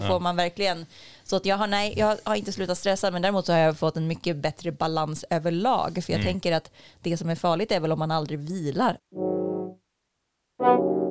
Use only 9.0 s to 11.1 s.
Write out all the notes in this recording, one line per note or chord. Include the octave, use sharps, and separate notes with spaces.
G#2 D#3 F#3
D#2 C#3 F#3 B3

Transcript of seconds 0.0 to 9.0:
Ja. får man verkligen, så att jag har, nej, jag har inte slutat stressa, men däremot så har jag fått en mycket bättre balans överlag, för jag tänker att det som är farligt är väl om man aldrig vilar.